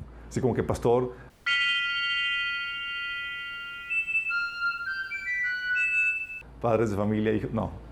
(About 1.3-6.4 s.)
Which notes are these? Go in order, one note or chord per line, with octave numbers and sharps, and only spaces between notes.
F6 B6 C#7 D#7 F7 G7
E7
F6
G6
D7
B6
F#6
E7